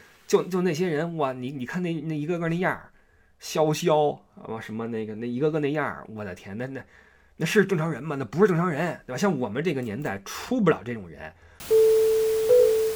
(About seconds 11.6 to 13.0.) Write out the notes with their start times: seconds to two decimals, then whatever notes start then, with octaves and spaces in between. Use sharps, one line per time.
11.71 A4
12.49 B4
12.59 A4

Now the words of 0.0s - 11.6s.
就就那些人哇，你你看那那一个个那样儿，潇潇啊什么那个那一个个那样儿，我的天，那那那是正常人吗？那不是正常人，对吧？像我们这个年代出不了这种人，